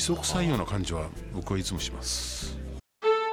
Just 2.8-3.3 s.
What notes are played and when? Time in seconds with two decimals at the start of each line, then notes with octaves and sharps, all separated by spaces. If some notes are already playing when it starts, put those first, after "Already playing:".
3.04 A4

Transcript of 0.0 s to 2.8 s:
磯臭いような感じは僕はいつもします、